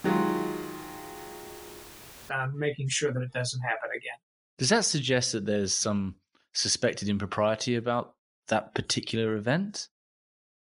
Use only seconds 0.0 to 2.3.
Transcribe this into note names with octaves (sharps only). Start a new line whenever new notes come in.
D#3 F#3 G#3 F4